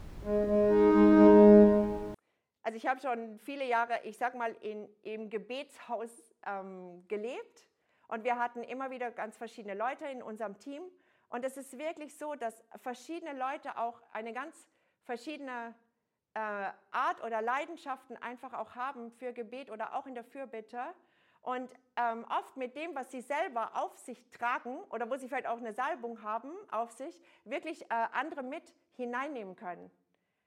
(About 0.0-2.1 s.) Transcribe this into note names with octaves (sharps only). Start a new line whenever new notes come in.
G#3
G#3
D#4
G#3
G#3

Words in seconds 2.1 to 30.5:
also ich habe schon viele Jahre, ich sag mal, in, im Gebetshaus ähm, gelebt und wir hatten immer wieder ganz verschiedene Leute in unserem Team. Und es ist wirklich so, dass verschiedene Leute auch eine ganz verschiedene äh, Art oder Leidenschaften einfach auch haben für Gebet oder auch in der Fürbitte und ähm, oft mit dem, was sie selber auf sich tragen oder wo sie vielleicht auch eine Salbung haben auf sich, wirklich äh, andere mit hineinnehmen können